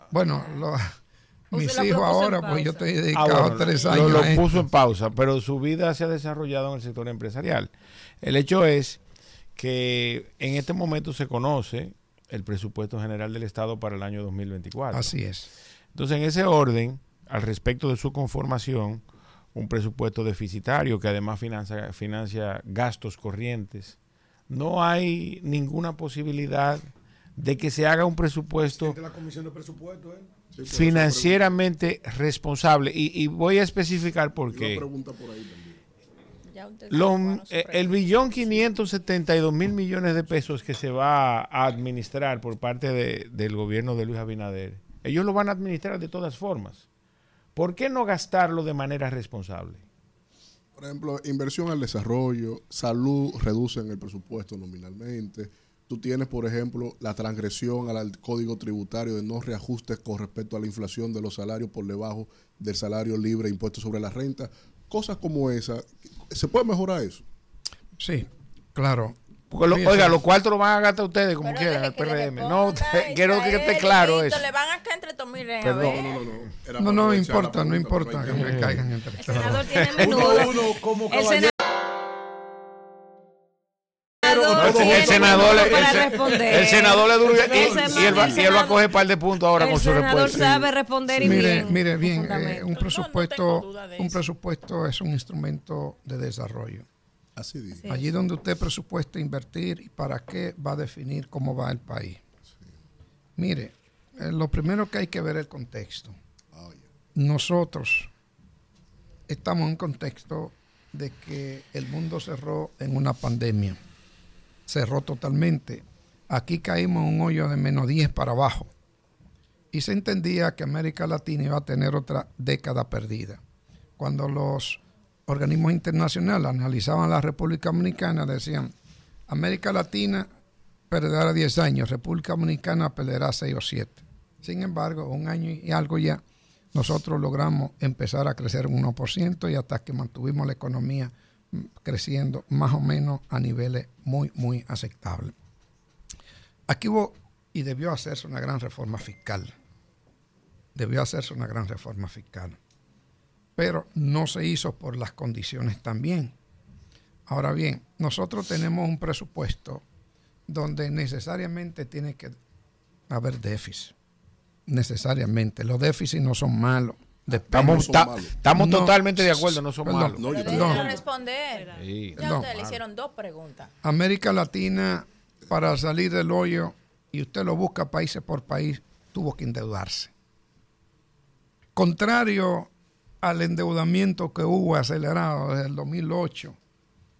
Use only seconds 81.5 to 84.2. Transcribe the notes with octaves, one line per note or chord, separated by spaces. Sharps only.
F3 G3 B4 C#5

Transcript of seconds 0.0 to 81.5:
Bueno, lo- mis hijos ahora, pues yo estoy Ah, dedicado bueno, tres años. Lo, a puso en pausa, pero su vida se ha desarrollado en el sector empresarial. El hecho es que en este momento se conoce el presupuesto general del Estado para el año 2024. Así es. Entonces, en ese orden, al respecto de su conformación, un presupuesto deficitario que además financia, financia gastos corrientes, no hay ninguna posibilidad de que se haga un presupuesto de la Comisión de Presupuesto, ¿eh? financieramente responsable. Y, y voy a especificar por qué. por Lo- eh, el billón 572 mil millones de pesos que se va a administrar por parte de- del gobierno de Luis Abinader, ellos lo van a administrar de todas formas. ¿Por qué no gastarlo de manera responsable? Por ejemplo, inversión al desarrollo, salud reducen el presupuesto nominalmente. Tú tienes, por ejemplo, la transgresión al, código tributario de no reajustes con respecto a la inflación de los salarios por debajo del salario libre impuesto sobre la renta. Cosas como esa. ¿Se puede mejorar eso? Sí, claro. Porque lo- Sí, oiga, sí. los cuartos los van a gastar ustedes como Pero quieran, el le PRM. No, usted- quiero que esté claro eso. Le van acá entre todos, miren, a Perdón. ver. No, no, no. No, no la importa, no importa que me caigan entre El senador tiene menudo. uno como El caballero.